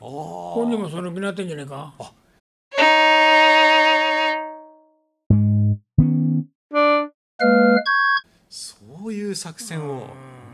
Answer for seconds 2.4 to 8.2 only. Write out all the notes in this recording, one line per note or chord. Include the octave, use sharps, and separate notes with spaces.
D#4 C#5
G#2 G#3
D#3 B3 C#4
D4
G#3 A#3 B4 F5 F6
C#6 G6 G#6